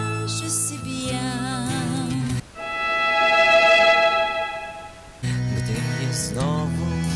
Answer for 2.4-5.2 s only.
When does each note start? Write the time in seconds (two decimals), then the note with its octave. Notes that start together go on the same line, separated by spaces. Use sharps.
2.60 E5 G#5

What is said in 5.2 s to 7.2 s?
gdy mnie znowu